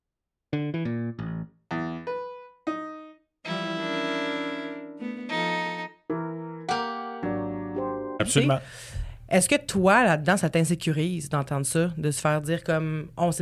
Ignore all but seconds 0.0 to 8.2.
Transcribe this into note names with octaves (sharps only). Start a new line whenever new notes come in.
D3
E3
A#2
A1
E2
B4
D#4
E3 F3 G3 E4
C#4 D4 A#4
A3 B3
F3 D#4 A4
E3 A#4
A#3 G4 F#5
G#1 F#3 D4 F#4 D5
D4 G4 C5